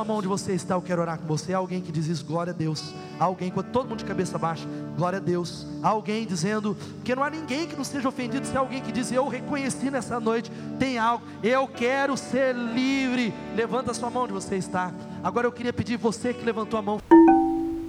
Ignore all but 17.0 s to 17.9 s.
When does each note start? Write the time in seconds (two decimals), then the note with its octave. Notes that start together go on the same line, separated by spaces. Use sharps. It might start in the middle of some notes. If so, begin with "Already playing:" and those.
17.11 E4
17.28 C#4